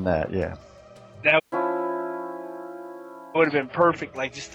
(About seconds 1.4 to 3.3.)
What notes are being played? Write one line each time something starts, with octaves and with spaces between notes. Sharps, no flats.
F3 C#4 E4